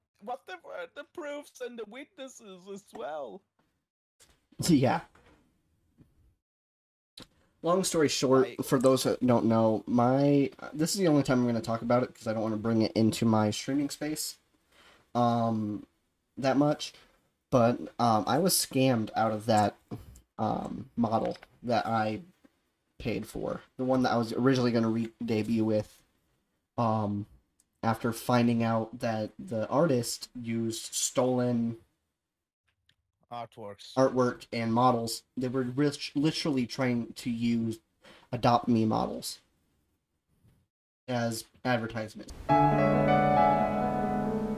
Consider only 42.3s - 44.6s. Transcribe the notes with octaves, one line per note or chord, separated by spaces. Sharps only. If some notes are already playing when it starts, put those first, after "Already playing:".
D3 E5 G#5
G#3
C#5 E5
B3
D5 F#5
B3
D3 E5 G#5
G#3
B3
G#3
A3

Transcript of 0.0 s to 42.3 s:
what the were the proofs and the witnesses as well? yeah. Long story short, for those that don't know, my this is the only time I'm going to talk about it because I don't want to bring it into my streaming space, um, that much. But um, I was scammed out of that um model that I paid for, the one that I was originally going to re- debut with, um, after finding out that the artist used stolen Artworks. artwork and models. They were rit- literally trying to use adopt me models as advertisement.